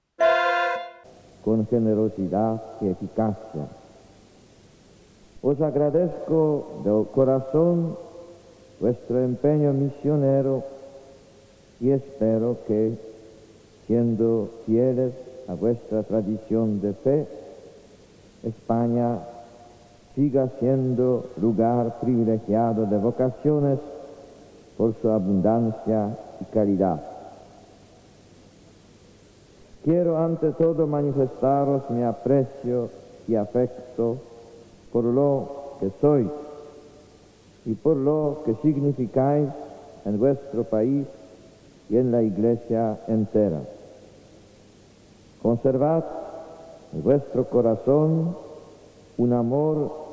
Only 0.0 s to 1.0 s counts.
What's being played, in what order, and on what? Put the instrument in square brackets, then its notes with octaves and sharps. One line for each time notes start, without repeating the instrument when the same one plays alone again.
[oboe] F4 [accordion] B4 C5 [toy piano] E5 [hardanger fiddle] F5